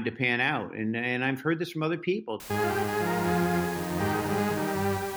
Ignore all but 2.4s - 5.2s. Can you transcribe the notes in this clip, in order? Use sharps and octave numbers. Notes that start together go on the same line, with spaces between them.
G#2 G#4
F4
G4
G#2
G#4
F3
A#4
F2 G#4
F2
D#3
G#2 G4
G#2 G3
G#3
D#3
G3
G2